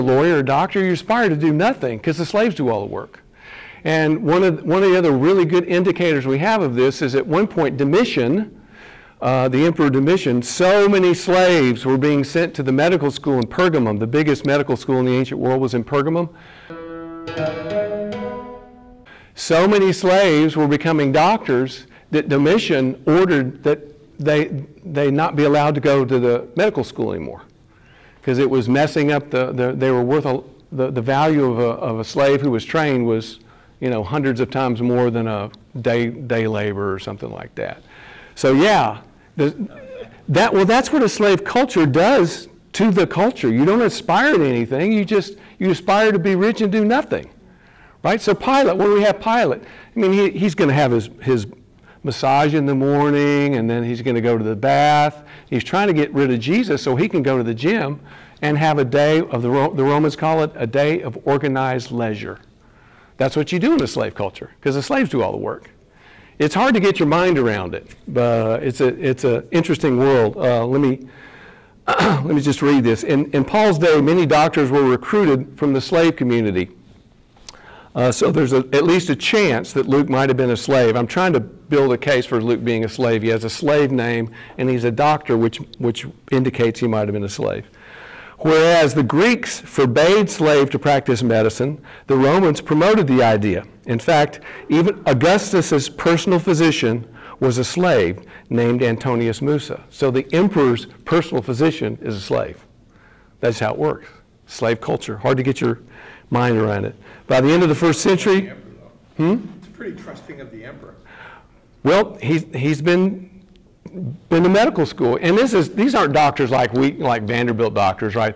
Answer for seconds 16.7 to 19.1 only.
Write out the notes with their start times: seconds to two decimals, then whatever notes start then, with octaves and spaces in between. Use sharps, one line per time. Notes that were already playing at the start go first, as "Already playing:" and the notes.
Already playing: E3
17.27 E3
17.37 D#3
17.46 E3
17.70 G#3
18.12 B3